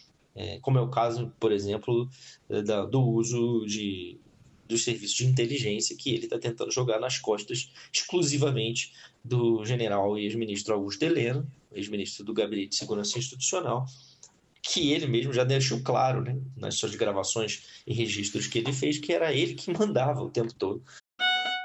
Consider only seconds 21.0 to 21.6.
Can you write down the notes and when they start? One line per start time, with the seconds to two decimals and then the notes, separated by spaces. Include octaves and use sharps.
21.19 F#5